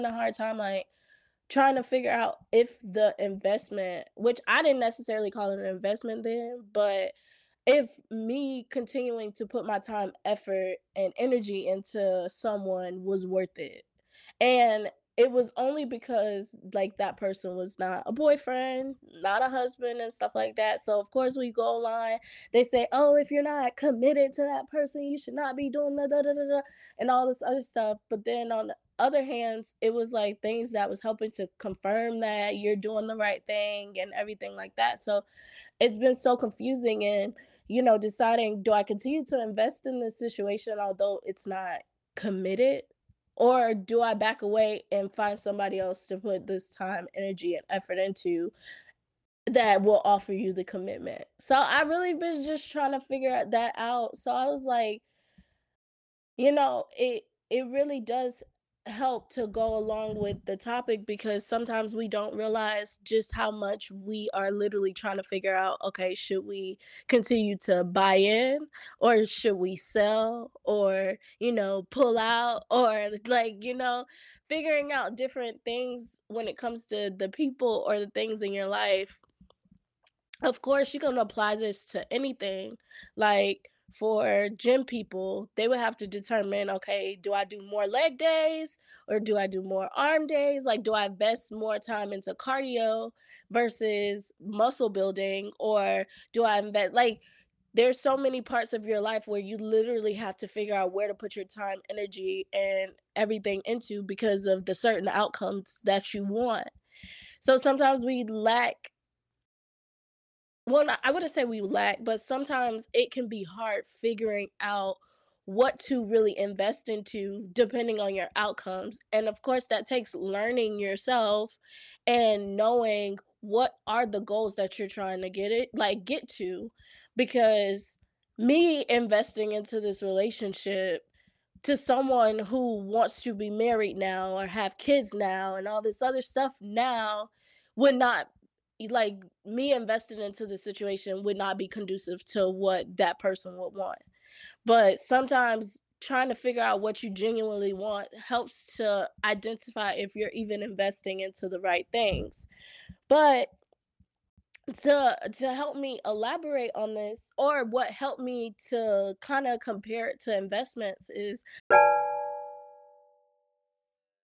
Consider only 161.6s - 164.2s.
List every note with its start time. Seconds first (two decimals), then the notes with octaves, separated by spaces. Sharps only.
161.71 B4 D5 G#5 A5